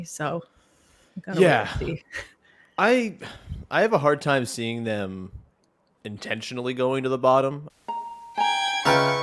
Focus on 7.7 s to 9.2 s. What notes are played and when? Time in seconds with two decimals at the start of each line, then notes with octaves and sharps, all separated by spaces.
7.88 A#5
8.38 G5 G#5 A#5 G#6
8.85 C#3 F4 B4 D#5 E5 G5 A#5 C#6